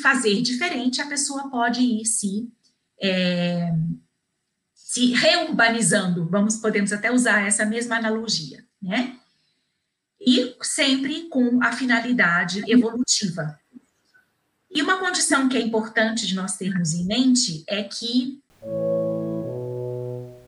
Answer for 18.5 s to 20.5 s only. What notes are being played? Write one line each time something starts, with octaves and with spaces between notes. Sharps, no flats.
A2 E3 C#5
B2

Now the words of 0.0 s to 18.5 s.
fazer diferente, a pessoa pode ir se, é, se reurbanizando, vamos, podemos até usar essa mesma analogia, né? E sempre com a finalidade evolutiva. E uma condição que é importante de nós termos em mente é que